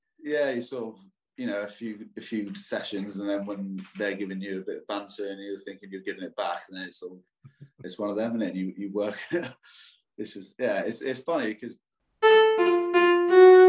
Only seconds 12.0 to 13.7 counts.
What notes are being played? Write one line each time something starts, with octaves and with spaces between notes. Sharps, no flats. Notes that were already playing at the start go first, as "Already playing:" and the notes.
A4
F4
F4
F#4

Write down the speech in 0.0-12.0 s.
Yeah, you sort of you know a few a few sessions, and then when they're giving you a bit of banter, and you're thinking you're giving it back, and then it's sort of it's one of them, and then you you work. it's just yeah, it's it's funny because